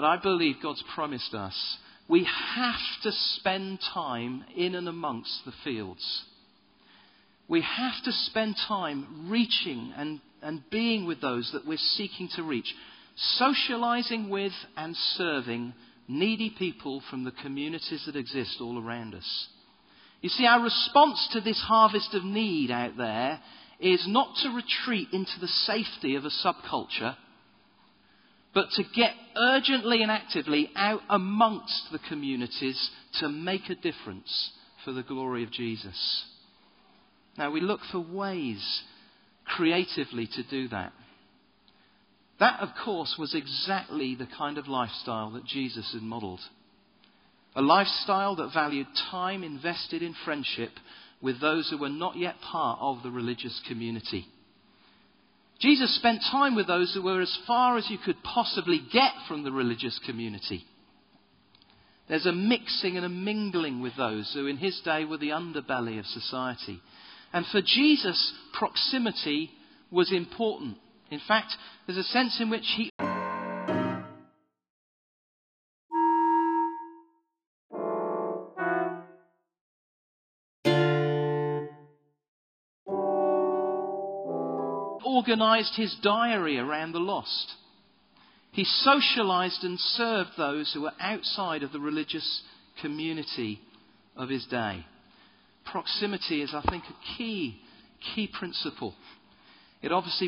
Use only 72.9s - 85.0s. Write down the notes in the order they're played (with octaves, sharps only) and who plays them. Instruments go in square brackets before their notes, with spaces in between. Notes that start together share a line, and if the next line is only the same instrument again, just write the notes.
[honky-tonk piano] F#1 D4 C6
A2 C3 F#3 D#4
[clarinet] E4 [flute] A#5
[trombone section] E3 F#3 G#3 A3 D4 F4
F3 E4 F#4
[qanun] D3 F4 F5
[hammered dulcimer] D#3 G3 [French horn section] D4 D#4 F#4
[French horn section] E3 C4 G#4
[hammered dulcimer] E4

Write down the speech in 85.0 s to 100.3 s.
organized his diary around the lost. He socialized and served those who were outside of the religious community of his day. Proximity is, I think, a key, key principle. It obviously